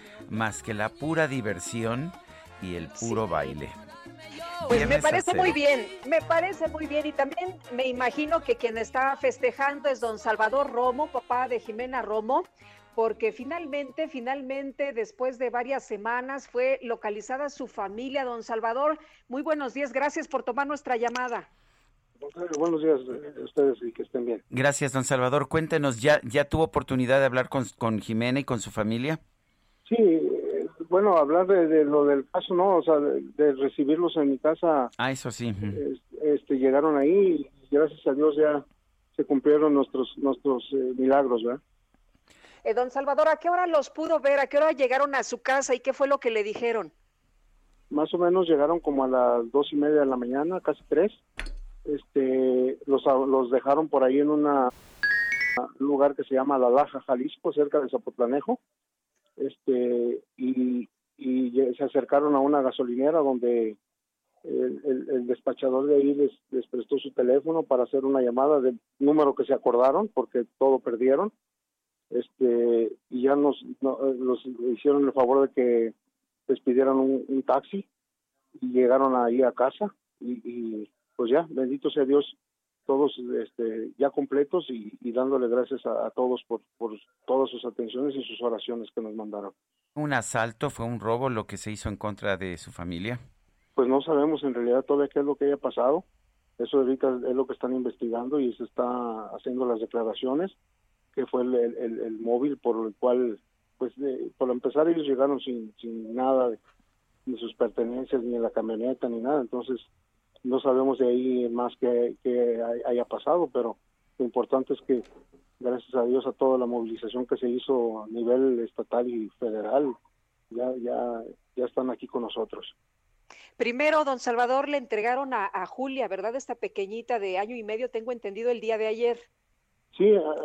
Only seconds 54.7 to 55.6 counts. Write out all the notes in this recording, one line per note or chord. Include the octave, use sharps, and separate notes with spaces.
G#6
A#6
C#7
B6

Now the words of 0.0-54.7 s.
más que la pura diversión y el puro baile. Pues me parece muy bien, me parece muy bien y también me imagino que quien está festejando es don Salvador Romo, papá de Jimena Romo, porque finalmente, finalmente, después de varias semanas fue localizada su familia. Don Salvador, muy buenos días, gracias por tomar nuestra llamada. Buenos días eh, a ustedes y que estén bien. Gracias, don Salvador. Cuéntenos, ¿ya, ya tuvo oportunidad de hablar con, con Jimena y con su familia? Sí, eh, bueno, hablar de, de lo del caso, ¿no? O sea, de, de recibirlos en mi casa, Ah, eso sí. este, llegaron ahí y gracias a Dios ya se cumplieron nuestros nuestros eh, milagros, ¿verdad? Eh, don Salvador, ¿a qué hora los pudo ver? ¿A qué hora llegaron a su casa y qué fue lo que le dijeron? Más o menos llegaron como a las dos y media de la mañana, casi tres. Este, los, los dejaron por ahí en un